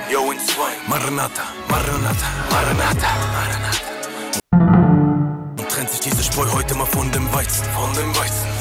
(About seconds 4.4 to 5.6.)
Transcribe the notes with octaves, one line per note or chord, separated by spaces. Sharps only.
F3
E3
G2
F3
D3